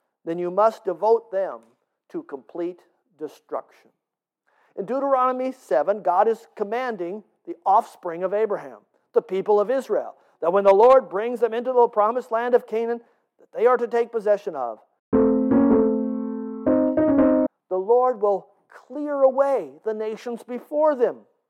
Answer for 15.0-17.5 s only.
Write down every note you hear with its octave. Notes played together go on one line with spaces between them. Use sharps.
A3 C4
A#3 C#4
A3 C4
C4 D#4
D#4
C#4
C4 D#4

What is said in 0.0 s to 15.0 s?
then you must devote them to complete destruction. In Deuteronomy 7, God is commanding the offspring of Abraham, the people of Israel, that when the Lord brings them into the promised land of Canaan that they are to take possession of,